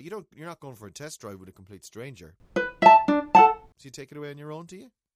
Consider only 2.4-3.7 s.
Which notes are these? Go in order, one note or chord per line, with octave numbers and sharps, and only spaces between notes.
B4
E5 A5
D4
A4 F#5 A5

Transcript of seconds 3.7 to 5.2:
So you take it away on your own, do you?